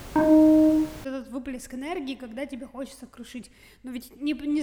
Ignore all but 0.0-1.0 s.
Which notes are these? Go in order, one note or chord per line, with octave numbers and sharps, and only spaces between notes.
D#4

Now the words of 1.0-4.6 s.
этот выплеск энергии, когда тебе хочется крушить. Но ведь не, не